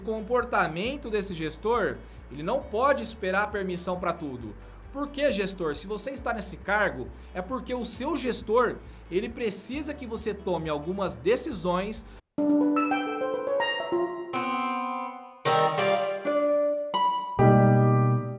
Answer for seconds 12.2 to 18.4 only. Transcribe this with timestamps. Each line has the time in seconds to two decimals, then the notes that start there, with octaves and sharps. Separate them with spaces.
12.38 D4
12.49 D4
12.61 B4
12.76 E6
12.91 G5
13.07 A4
13.21 C5
13.34 B4
13.47 C#5
13.60 A#5
13.80 E5
13.92 F4
14.33 B3 C4
15.45 D#3 G3 C4 A#4
15.78 G3 F4 D5 F5
16.25 D4 D5
16.94 B5
17.39 B2 G3 G#3 A#3 D#4 G4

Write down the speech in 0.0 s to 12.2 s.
comportamento desse gestor, ele não pode esperar permissão para tudo. Por que, gestor? Se você está nesse cargo, é porque o seu gestor, ele precisa que você tome algumas decisões,